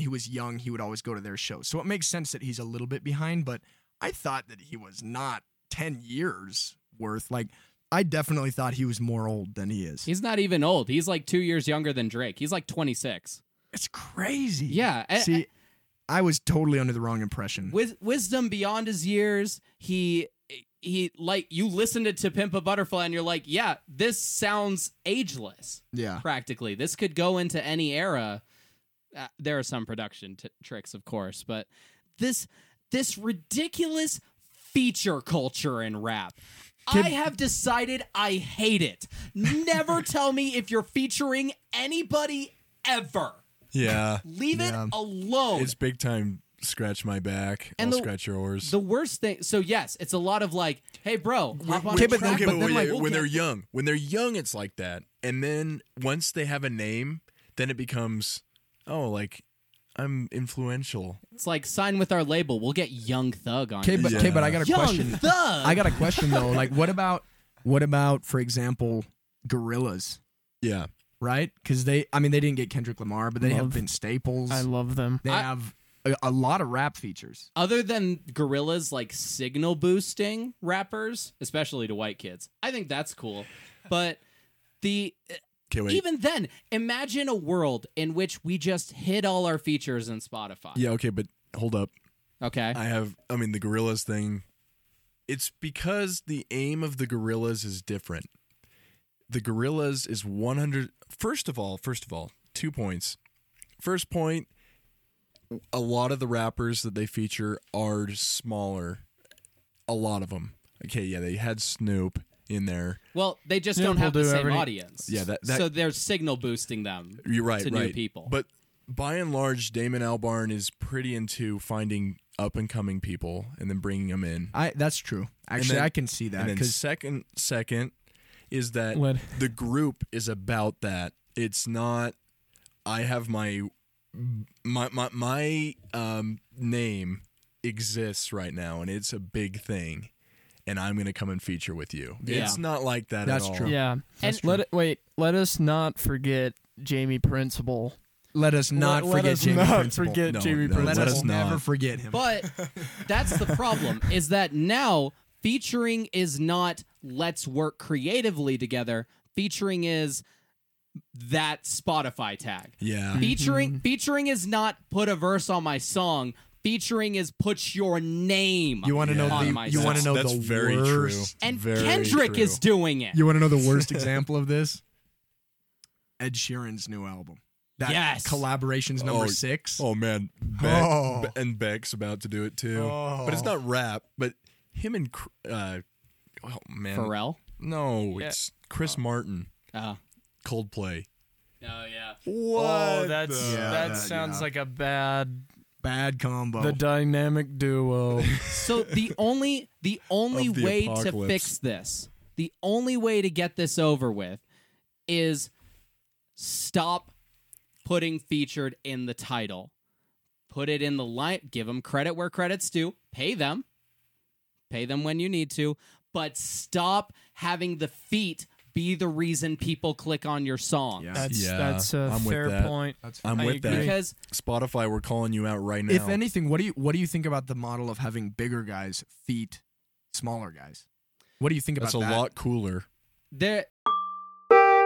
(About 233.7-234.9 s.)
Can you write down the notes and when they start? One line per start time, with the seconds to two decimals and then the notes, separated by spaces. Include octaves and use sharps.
233.86 D6
234.51 G4 A#4